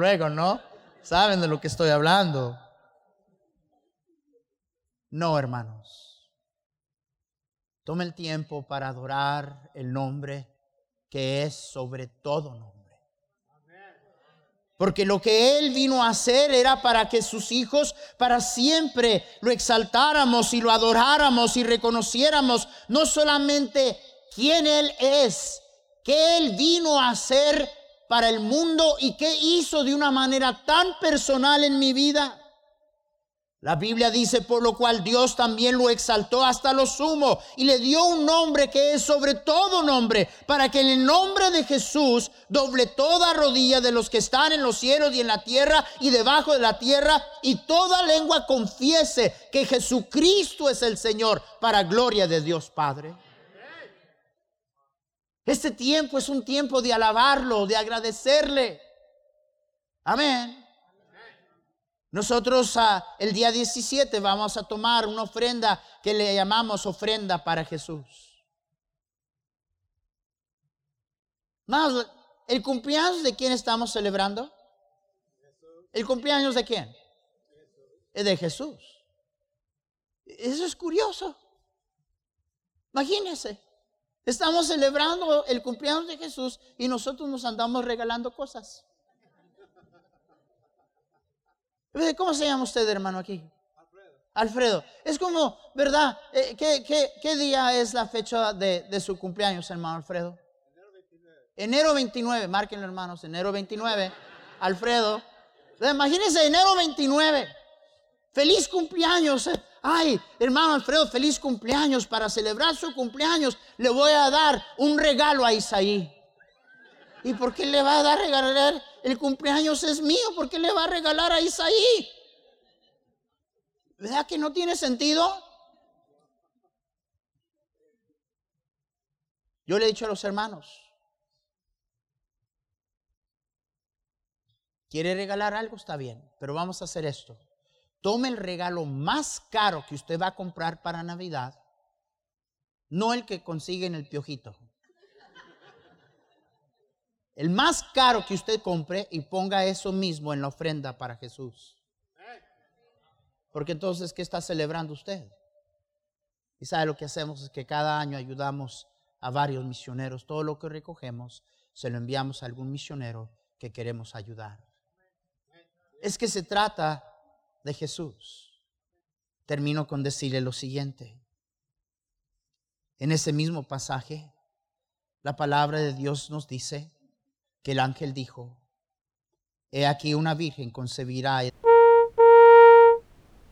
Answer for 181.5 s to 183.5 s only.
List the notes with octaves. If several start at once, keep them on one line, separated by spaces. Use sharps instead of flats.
A#4
A#4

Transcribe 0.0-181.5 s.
luego, ¿no? Saben de lo que estoy hablando. No, hermanos. Tome el tiempo para adorar el nombre que es sobre todo nombre. Porque lo que Él vino a hacer era para que sus hijos para siempre lo exaltáramos y lo adoráramos y reconociéramos no solamente quién Él es, que Él vino a hacer para el mundo y qué hizo de una manera tan personal en mi vida. La Biblia dice, por lo cual Dios también lo exaltó hasta lo sumo y le dio un nombre que es sobre todo nombre, para que en el nombre de Jesús doble toda rodilla de los que están en los cielos y en la tierra y debajo de la tierra y toda lengua confiese que Jesucristo es el Señor para gloria de Dios Padre. Este tiempo es un tiempo de alabarlo, de agradecerle. Amén. Nosotros ah, el día 17 vamos a tomar una ofrenda que le llamamos ofrenda para Jesús. Más, ¿el cumpleaños de quién estamos celebrando? ¿El cumpleaños de quién? Es de Jesús. Eso es curioso. Imagínense. Estamos celebrando el cumpleaños de Jesús y nosotros nos andamos regalando cosas. ¿Cómo se llama usted, hermano, aquí? Alfredo. Alfredo. Es como, ¿verdad? Eh, ¿qué, día es la fecha de, su cumpleaños, hermano Alfredo? Enero 29. Enero 29, márquenlo, hermanos, enero 29. Alfredo. Imagínense, enero 29. Feliz cumpleaños. Ay, hermano Alfredo, feliz cumpleaños. Para celebrar su cumpleaños le voy a dar un regalo a Isaí. ¿Y por qué le va a dar regalar? El cumpleaños es mío, ¿por qué le va a regalar a Isaí? ¿Verdad que no tiene sentido? Yo le he dicho a los hermanos, quiere regalar algo, está bien, pero vamos a hacer esto. Tome el regalo más caro que usted va a comprar para Navidad, no el que consigue en el piojito el más caro que usted compre y ponga eso mismo en la ofrenda para Jesús. Porque entonces, ¿qué está celebrando usted? Y sabe lo que hacemos es que cada año ayudamos a varios misioneros. Todo lo que recogemos se lo enviamos a algún misionero que queremos ayudar. Es que se trata de Jesús. Termino con decirle lo siguiente. En ese mismo pasaje, la palabra de Dios nos dice que el ángel dijo, He aquí una virgen concebirá y